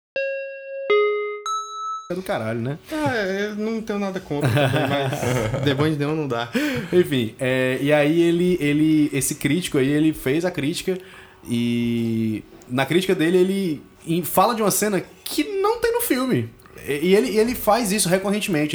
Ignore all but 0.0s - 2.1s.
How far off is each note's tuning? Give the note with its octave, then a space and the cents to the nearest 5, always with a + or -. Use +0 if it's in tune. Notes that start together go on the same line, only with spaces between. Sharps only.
C#5 -30
G#4 +5
E6 -15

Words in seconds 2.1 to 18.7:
é do caralho, né? É, eu não tenho nada contra mas de neon não dá. Enfim, é, e aí ele, ele, esse crítico aí, ele fez a crítica e na crítica dele ele fala de uma cena que não tem no filme. E e ele, ele faz isso recorrentemente.